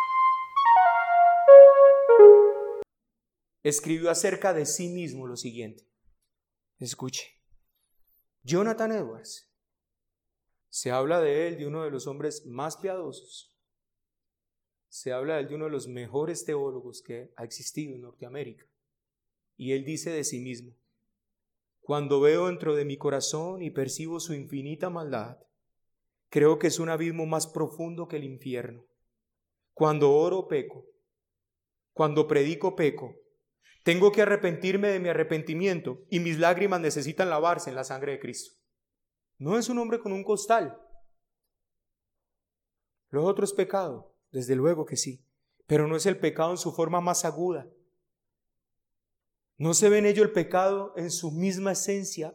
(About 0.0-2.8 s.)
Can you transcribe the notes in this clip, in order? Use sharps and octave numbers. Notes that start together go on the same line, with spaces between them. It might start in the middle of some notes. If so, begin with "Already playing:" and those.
Already playing: C6
C#6
A#5
F#5
F5
C#5
A#4
G#4